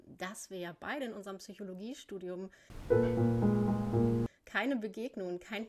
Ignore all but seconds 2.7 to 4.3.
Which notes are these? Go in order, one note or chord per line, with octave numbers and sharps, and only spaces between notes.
A#2 A4 B4
A#2
G#3
G#3
A#2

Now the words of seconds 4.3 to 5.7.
keine Begegnung, keinen